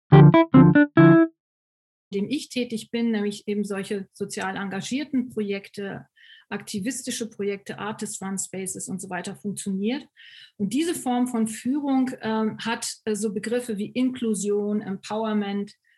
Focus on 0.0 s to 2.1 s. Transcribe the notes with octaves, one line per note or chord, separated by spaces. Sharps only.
D2 D3 F3 G4
E4
D2 D3 F3 C4
D4
D3 F3 E4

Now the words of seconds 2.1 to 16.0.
dem ich tätig bin, nämlich eben solche sozial engagierten Projekte, aktivistische Projekte, Artist Run Spaces und so weiter funktioniert. Und diese Form von Führung ähm, hat äh, so Begriffe wie Inklusion, Empowerment,